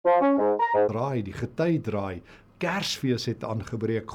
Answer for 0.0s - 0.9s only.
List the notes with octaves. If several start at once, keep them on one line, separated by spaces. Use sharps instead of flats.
F3
C#4
G#2
A#5
G#2